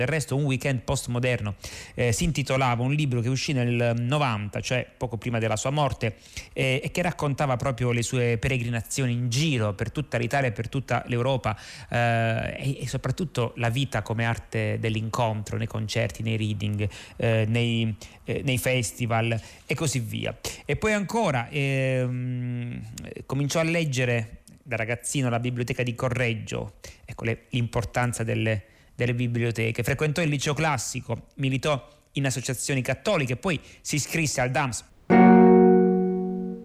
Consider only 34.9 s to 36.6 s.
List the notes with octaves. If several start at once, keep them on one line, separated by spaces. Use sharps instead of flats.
F#3 A#3 F#4